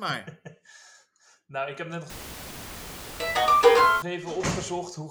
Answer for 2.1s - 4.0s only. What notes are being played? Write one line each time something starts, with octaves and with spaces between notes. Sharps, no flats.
E5
F#4 D#5 A#5
D6
G#4 A#4 B4 G5
A3 F#4 C6 F6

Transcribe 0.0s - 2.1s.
maar. nou, ik heb net nog